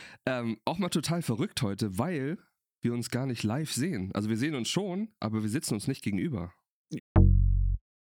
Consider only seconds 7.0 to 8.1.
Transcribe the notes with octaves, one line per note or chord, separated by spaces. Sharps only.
F#1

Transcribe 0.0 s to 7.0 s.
Ähm, auch mal total verrückt heute, weil wir uns gar nicht live sehen. Also wir sehen uns schon, aber wir sitzen uns nicht gegenüber.